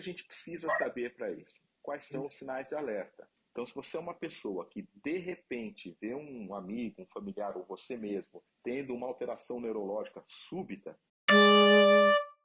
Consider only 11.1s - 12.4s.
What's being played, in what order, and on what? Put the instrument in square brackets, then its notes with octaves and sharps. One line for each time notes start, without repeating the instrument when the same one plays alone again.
[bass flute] G#3 [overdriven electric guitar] D5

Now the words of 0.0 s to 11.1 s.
gente precisa saber para isso? Quais são os sinais de alerta? Então, se você é uma pessoa que de repente vê um amigo, um familiar ou você mesmo tendo uma alteração neurológica súbita